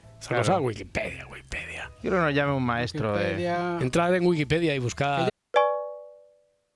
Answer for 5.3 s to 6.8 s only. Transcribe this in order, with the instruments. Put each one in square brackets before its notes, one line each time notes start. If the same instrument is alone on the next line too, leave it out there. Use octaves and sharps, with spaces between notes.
[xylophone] B4 D5 G#5 C#6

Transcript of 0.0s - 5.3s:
Claro. cosa, Wikipedia, Wikipedia. Quiero que nos llame un maestro de. Wikipedia. Entrad en Wikipedia y buscad... Que